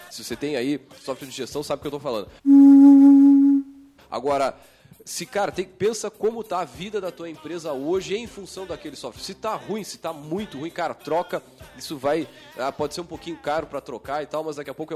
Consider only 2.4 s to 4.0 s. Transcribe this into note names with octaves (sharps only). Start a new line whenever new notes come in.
C#4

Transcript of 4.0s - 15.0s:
Agora, se, cara, tem, pensa como tá a vida da tua empresa hoje em função daquele software. Se tá ruim, se tá muito ruim, cara, troca. Isso vai. Ah, pode ser um pouquinho caro para trocar e tal, mas daqui a pouco é